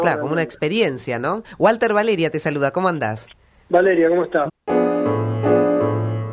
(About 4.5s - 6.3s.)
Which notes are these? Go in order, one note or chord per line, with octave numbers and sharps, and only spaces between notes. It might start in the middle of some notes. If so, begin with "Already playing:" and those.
F3 B3 D4 G#4
A2
F3 B3 D4 G#4
A2